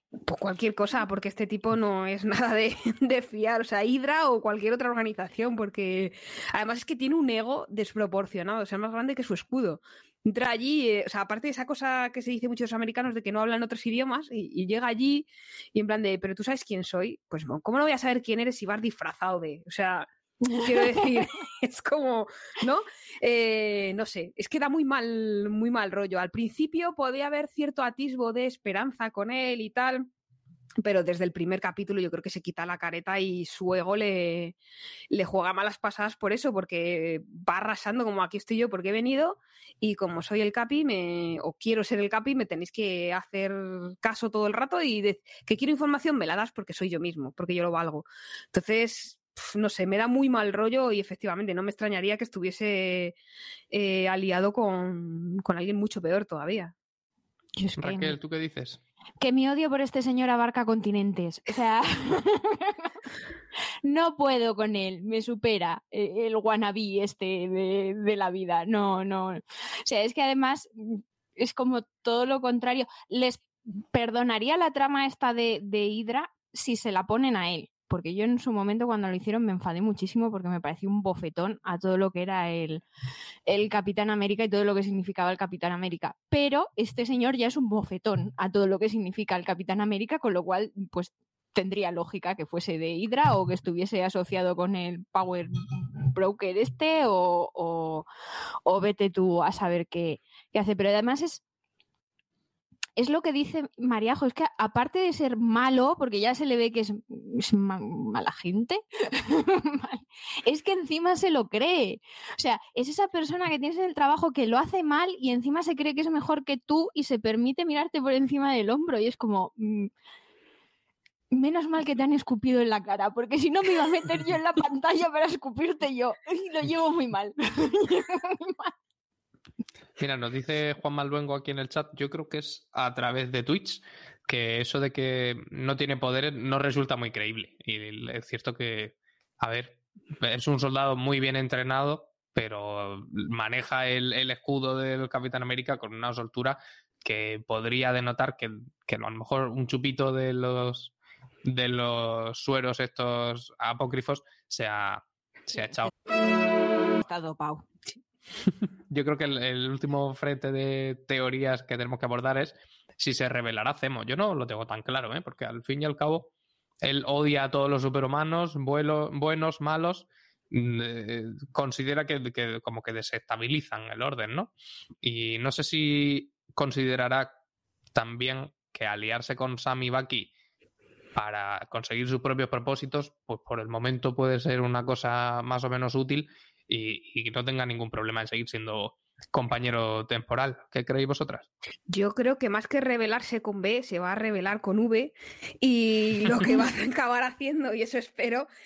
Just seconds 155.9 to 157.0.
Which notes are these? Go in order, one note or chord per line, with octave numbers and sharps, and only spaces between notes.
F#3 A3 E4 E5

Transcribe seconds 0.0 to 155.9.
Pues cualquier cosa, porque este tipo no es nada de, de, fiar, o sea, Hydra o cualquier otra organización, porque además es que tiene un ego desproporcionado, o sea, más grande que su escudo. Entra allí, eh, o sea, aparte de esa cosa que se dice muchos americanos de que no hablan otros idiomas, y, llega allí y en plan de, pero tú sabes quién soy, pues ¿cómo no voy a saber quién eres si vas disfrazado de? O sea, quiero decir, es como, ¿no? Eh, no sé, es que da muy mal, muy mal rollo. Al principio podía haber cierto atisbo de esperanza con él y tal, pero desde el primer capítulo yo creo que se quita la careta y su ego le, le juega malas pasadas por eso, porque va arrasando como aquí estoy yo porque he venido y como soy el capi me, o quiero ser el capi me tenéis que hacer caso todo el rato y de, que quiero información me la das porque soy yo mismo, porque yo lo valgo. Entonces, no sé, me da muy mal rollo y efectivamente no me extrañaría que estuviese eh, aliado con, con, alguien mucho peor todavía. Raquel, ¿tú qué dices? Que mi odio por este señor abarca continentes. O sea, no puedo con él, me supera eh, el wannabe este de, de, la vida. No, no. O sea, es que además es como todo lo contrario. Les perdonaría la trama esta de, de Hydra si se la ponen a él porque yo en su momento cuando lo hicieron me enfadé muchísimo porque me pareció un bofetón a todo lo que era el, el Capitán América y todo lo que significaba el Capitán América. Pero este señor ya es un bofetón a todo lo que significa el Capitán América, con lo cual, pues tendría lógica que fuese de Hydra o que estuviese asociado con el Power Broker este o, o, vete tú a saber qué, qué hace. Pero además es es lo que dice Mariajo, es que aparte de ser malo, porque ya se le ve que es, mala gente, es que encima se lo cree. O sea, es esa persona que tienes en el trabajo que lo hace mal y encima se cree que es mejor que tú y se permite mirarte por encima del hombro y es como... Mm, menos mal que te han escupido en la cara, porque si no me iba a meter yo en la pantalla para escupirte yo. Y lo llevo muy mal. muy mal. Mira, nos dice Juan Malvengo aquí en el chat, yo creo que es a través de Twitch, que eso de que no tiene poderes no resulta muy creíble. Y es cierto que, a ver, es un soldado muy bien entrenado, pero maneja el, escudo del Capitán América con una soltura que podría denotar que, a lo mejor un chupito de los de los sueros estos apócrifos se ha, se ha echado.